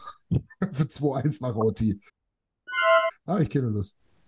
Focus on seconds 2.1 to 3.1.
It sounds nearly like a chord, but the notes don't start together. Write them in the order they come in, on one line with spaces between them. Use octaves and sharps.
F#6 C6 F6 E5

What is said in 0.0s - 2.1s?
für 2-1 nach OT.